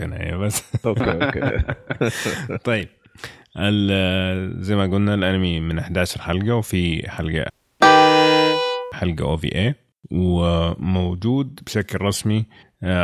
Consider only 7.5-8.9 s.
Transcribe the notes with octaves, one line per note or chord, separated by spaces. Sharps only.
D#3 G4 B4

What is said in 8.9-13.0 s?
حلقة OVA وموجود بشكل رسمي آه،